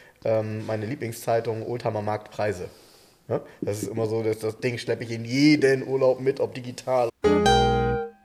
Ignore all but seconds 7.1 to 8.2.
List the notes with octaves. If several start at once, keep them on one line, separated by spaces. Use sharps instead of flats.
F2 G#3 D4 G#4
B1 A#4 G5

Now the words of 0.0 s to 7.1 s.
ähm, meine Lieblingszeitung Oldtimer Marktpreise. Ja? Das ist immer so, dass das Ding schleppe ich in jeden Urlaub mit, ob digital,